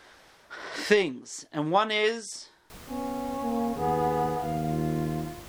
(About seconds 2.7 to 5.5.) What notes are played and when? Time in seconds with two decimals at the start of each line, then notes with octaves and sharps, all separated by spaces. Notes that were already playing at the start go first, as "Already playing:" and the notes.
2.90 B3 C#4
3.43 A#3
3.76 D#2 B3 G#4
4.41 D#2 F5
4.70 F4